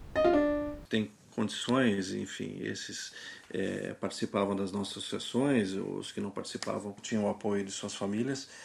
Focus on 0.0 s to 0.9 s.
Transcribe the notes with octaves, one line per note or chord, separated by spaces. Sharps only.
D#5
F4
D4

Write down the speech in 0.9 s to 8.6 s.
têm condições, enfim, esses é, participavam das nossas associações, os que não participavam tinham o apoio de suas famílias,